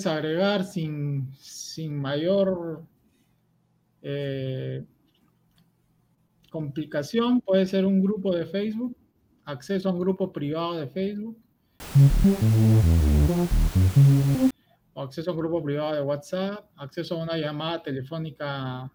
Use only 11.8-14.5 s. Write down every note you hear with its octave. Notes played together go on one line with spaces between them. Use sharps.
C#3
D1
G3
A2
E2
D2
F3
D#1
F#2
C#3
C#3
C4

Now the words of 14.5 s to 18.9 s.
o acceso a un grupo privado de WhatsApp, acceso a una llamada telefónica